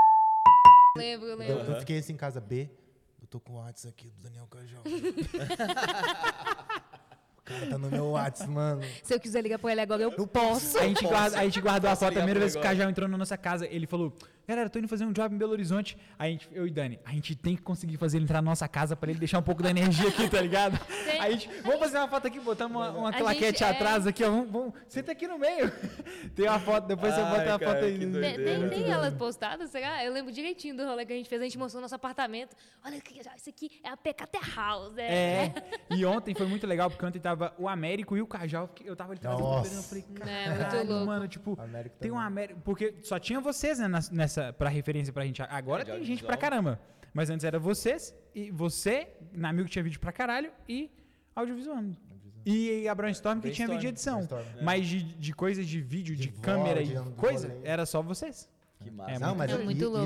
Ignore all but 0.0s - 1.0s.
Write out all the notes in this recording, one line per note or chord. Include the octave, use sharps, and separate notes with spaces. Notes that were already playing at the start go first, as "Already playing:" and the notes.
Already playing: A5
B5
B5